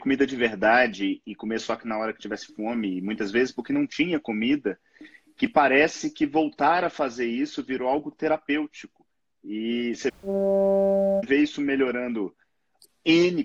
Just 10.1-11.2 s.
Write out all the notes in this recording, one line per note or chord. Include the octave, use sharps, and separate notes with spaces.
G3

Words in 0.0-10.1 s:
comida de verdade e comer só que na hora que tivesse fome, e muitas vezes porque não tinha comida, que parece que voltar a fazer isso virou algo terapêutico. E você